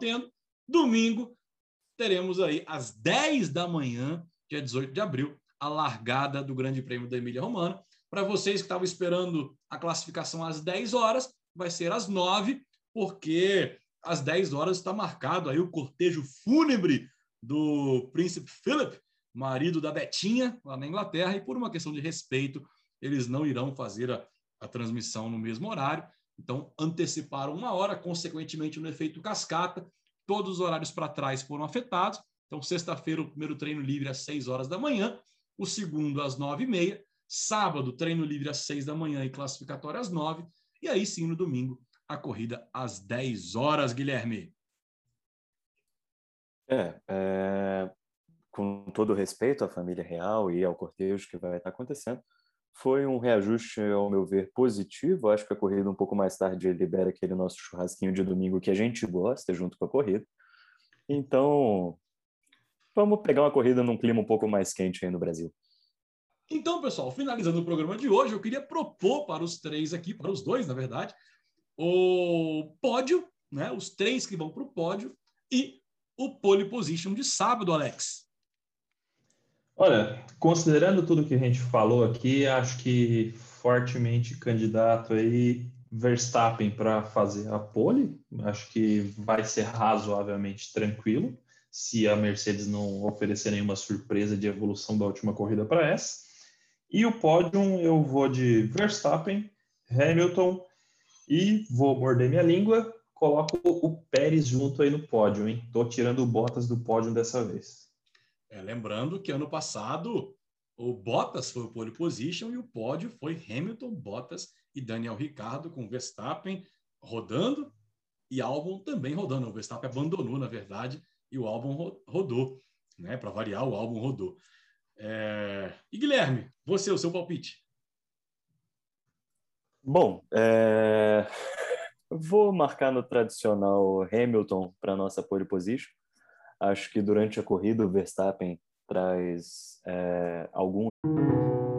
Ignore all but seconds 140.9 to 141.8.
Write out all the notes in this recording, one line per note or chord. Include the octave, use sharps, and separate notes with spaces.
D#3
C#3
B2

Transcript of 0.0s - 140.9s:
tendo, domingo teremos aí às 10 da manhã dia 18 de abril, a largada do Grande Prêmio da Emília Romana. Para vocês que estavam esperando a classificação às 10 horas, vai ser às 9, porque às 10 horas está marcado aí o cortejo fúnebre do príncipe Philip, marido da Betinha, lá na Inglaterra, e por uma questão de respeito, eles não irão fazer a, a transmissão no mesmo horário. Então, anteciparam uma hora, consequentemente, no efeito cascata, todos os horários para trás foram afetados. Então, sexta-feira, o primeiro treino livre às 6 horas da manhã, o segundo às 9 e meia, sábado, treino livre às 6 da manhã e classificatório às 9, e aí sim, no domingo, a corrida às 10 horas, Guilherme. É, é, com todo respeito à família real e ao cortejo que vai estar acontecendo, foi um reajuste, ao meu ver, positivo. Acho que a corrida um pouco mais tarde libera aquele nosso churrasquinho de domingo que a gente gosta, junto com a corrida. Então, vamos pegar uma corrida num clima um pouco mais quente aí no Brasil. Então, pessoal, finalizando o programa de hoje, eu queria propor para os três aqui, para os dois, na verdade, o pódio, né? Os três que vão para o pódio e o pole position de sábado, Alex. Olha, considerando tudo que a gente falou aqui, acho que fortemente candidato aí Verstappen para fazer a pole. Acho que vai ser razoavelmente tranquilo se a Mercedes não oferecer nenhuma surpresa de evolução da última corrida para essa. E o pódio eu vou de Verstappen, Hamilton e vou morder minha língua, coloco o Pérez junto aí no pódio, hein? Tô tirando o Bottas do pódio dessa vez. É, lembrando que ano passado o Bottas foi o pole position e o pódio foi Hamilton, Bottas e Daniel Ricardo com Verstappen rodando e Albon também rodando. O Verstappen abandonou, na verdade, e o Albon rodou, né? Para variar, o Albon rodou. É... E Guilherme, você, o seu palpite? Bom, é... vou marcar no tradicional Hamilton para nossa pole position. Acho que durante a corrida o Verstappen traz é, algum